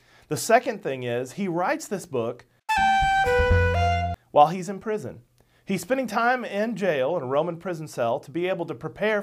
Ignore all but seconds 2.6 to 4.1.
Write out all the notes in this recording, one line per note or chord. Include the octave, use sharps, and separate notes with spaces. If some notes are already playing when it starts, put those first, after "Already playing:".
A5
A3 G5
D3
F2 B4
E2
F2
F5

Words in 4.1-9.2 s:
while he's in prison. He's spending time in jail in a Roman prison cell to be able to prepare